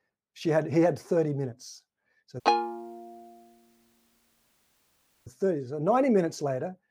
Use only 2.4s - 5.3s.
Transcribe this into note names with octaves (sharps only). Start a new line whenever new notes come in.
A#3 F4 G#5